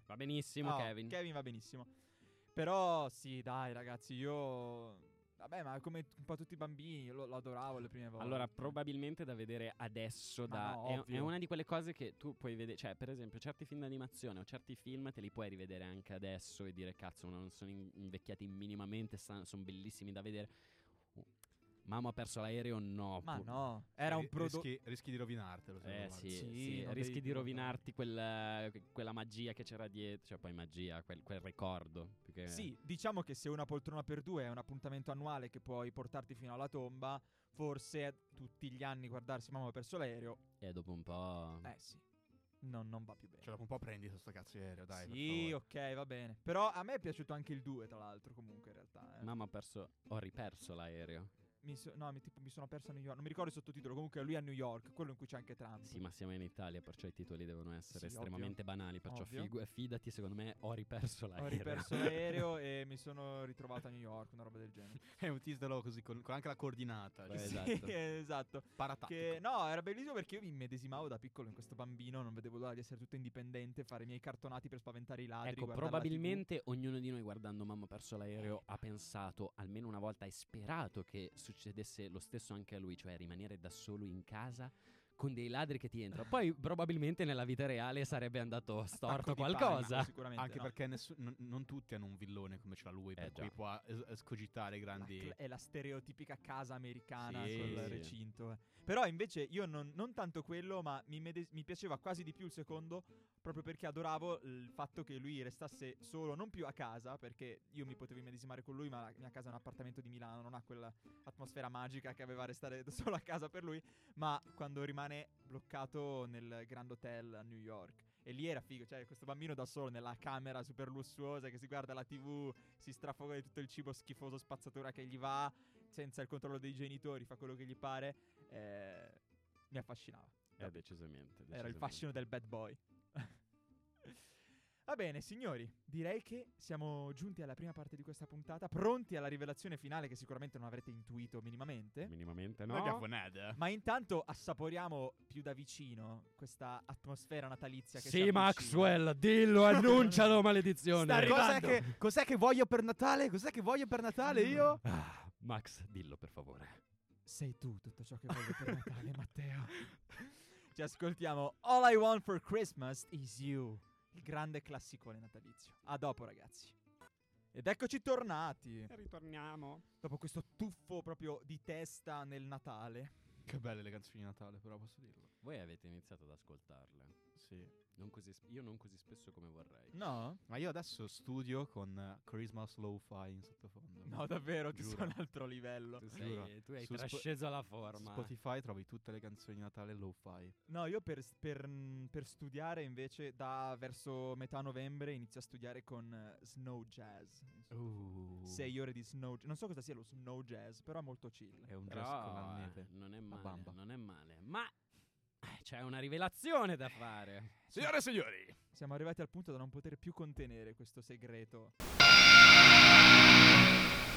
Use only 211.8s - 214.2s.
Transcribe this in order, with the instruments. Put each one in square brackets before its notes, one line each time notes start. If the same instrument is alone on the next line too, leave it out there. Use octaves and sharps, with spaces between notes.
[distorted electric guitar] B1 F5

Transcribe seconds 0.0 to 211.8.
Va benissimo, Oh, Kevin. Kevin va benissimo. Però sì, dai, ragazzi, io Vabbè, ma come un po' tutti i bambini, io lo, lo adoravo le prime volte. Allora, probabilmente da vedere adesso. Da, no, è, è una di quelle cose che tu puoi vedere. Cioè, per esempio, certi film d'animazione o certi film te li puoi rivedere anche adesso e dire, cazzo, non sono in- invecchiati minimamente, sono bellissimi da vedere. Mamma ha perso l'aereo? No. Ma no, era un Ri- prodotto... rischi, rischi di rovinartelo. Eh lo sì. Sì, sì, rischi di rovinarti quel- quella magia che c'era dietro, cioè poi magia, quel, quel ricordo. che- Sì, diciamo che se una poltrona per due è un appuntamento annuale che puoi portarti fino alla tomba, forse tutti gli anni guardarsi Mamma ho perso l'aereo, E dopo un po'... eh sì, non, non va più bene. Cioè, dopo un po' prendi questo cazzo di aereo, dai. sì, ok, va bene. Però a me è piaciuto anche il 2, tra l'altro, comunque in realtà. eh. Mamma ha perso... Ho riperso l'aereo. Mi so- no, mi, tipo, mi sono perso a New York. Non mi ricordo il sottotitolo. Comunque lui è a New York, quello in cui c'è anche Trump. Sì, ma siamo in Italia, perciò i titoli devono essere Sì, estremamente banali. Perciò Ovvio. figu- fidati, secondo me ho riperso l'aereo. Ho riperso l'aereo e mi sono ritrovato a New York, una roba del genere. È un titolo così, con, con anche la coordinata. Beh, cioè, esatto. Sì, esatto. paratattico. Che, no, era bellissimo perché io mi immedesimavo da piccolo in questo bambino, non vedevo l'ora di essere tutto indipendente, fare i miei cartonati per spaventare i ladri. Ecco, guardare la probabilmente ognuno di noi guardando Mamma ha perso l'aereo ha pensato almeno una volta e sperato che succedesse lo stesso anche a lui, cioè rimanere da solo in casa con dei ladri che ti entrano. Poi probabilmente nella vita reale sarebbe andato storto qualcosa. panico, sicuramente Anche no. perché nessu- non, non tutti hanno un villone come ce l'ha lui, per Eh, cui già. può es- escogitare La grandi... cl- è la stereotipica casa americana Sì, col sì. recinto. eh. Però invece io non, non tanto quello, ma mi, medes- mi piaceva quasi di più il secondo, proprio perché adoravo il fatto che lui restasse solo, non più a casa, perché io mi potevo immedesimare con lui, ma la mia casa è un appartamento di Milano, non ha quell'atmosfera magica che aveva restare solo a casa per lui, ma quando rimane bloccato nel Grand Hotel a New York. E lì era figo, cioè questo bambino da solo nella camera super lussuosa che si guarda la tv, si strafoga di tutto il cibo schifoso spazzatura che gli va, senza il controllo dei genitori, fa quello che gli pare. eh, mi affascinava. Eh, decisamente, Era il decisamente. fascino del bad boy. Va bene, signori, direi che siamo giunti alla prima parte di questa puntata, pronti alla rivelazione finale che sicuramente non avrete intuito minimamente. Minimamente no. cafonata. Ma intanto assaporiamo più da vicino questa atmosfera natalizia che Sì. Maxwell, dillo, annuncialo, maledizione. Sta Cos'è arrivando. che, cos'è che voglio per Natale? Cos'è che voglio per Natale io? Ah, Max, dillo per favore. Sei tu tutto ciò che voglio per Natale, Matteo. Ci ascoltiamo All I Want for Christmas is You, il grande classicone natalizio. A dopo, ragazzi. Ed eccoci tornati. Ritorniamo. Dopo questo tuffo proprio di testa nel Natale. Che belle le canzoni di Natale, però posso dirlo. Voi avete iniziato ad ascoltarle. Sì. Non così sp- io non così spesso come vorrei. No? Ma io adesso studio con Christmas Lo-Fi in sottofondo. No, davvero, tu Giuro. sei un altro livello. Tu, Giuro. sei, tu hai Su Spo- trasceso la Su forma. Spotify trovi tutte le canzoni di Natale Lo-Fi. No, io per, per, mm, per studiare invece da verso metà novembre inizio a studiare con eh, Snow Jazz. Uh. Sei ore di Snow Jazz. Non so cosa sia lo Snow Jazz, però è molto chill. È un jazz con la neve. non è male, non è male. Ma c'è una rivelazione da fare. Signore e signori, Siamo arrivati al punto da non poter più contenere questo segreto.